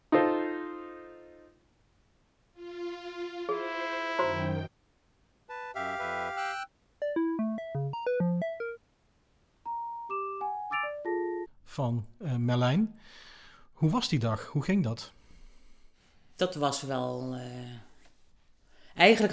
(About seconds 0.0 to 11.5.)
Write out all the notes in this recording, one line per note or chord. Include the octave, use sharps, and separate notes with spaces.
D#4 F4 A4 C5
F4
E4 G#4 C5
F#2 D#3 F#4 C5 G5 A#5
B4 A5
F#2 G4 E5 F5
F2 B4 E5
G5 E6 F#6
D5
E4
A3
E5
C#3
A#5
B4
F3
E5
A#4
A#5
G4 D6 E7
F#5 G#5
G#5 D6 E6 A6 D7 F7
D5
F4 G#4 A4 A5 A#6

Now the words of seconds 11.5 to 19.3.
van eh, Merlijn. Hoe was die dag? Hoe ging dat? Dat was wel. eh, Eigenlijk